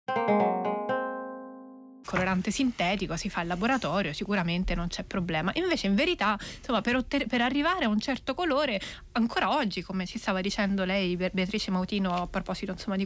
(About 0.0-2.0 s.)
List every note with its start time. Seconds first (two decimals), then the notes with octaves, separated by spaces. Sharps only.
0.08 C4
0.16 A#3
0.28 G#3
0.40 F#3
0.65 G#3
0.89 C4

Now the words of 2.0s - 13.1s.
colorante sintetico si fa in laboratorio, sicuramente non c'è problema. Invece in verità, insomma, per, otter- per arrivare a un certo colore, ancora oggi, come ci stava dicendo lei, Beatrice Mautino, a proposito insomma, di,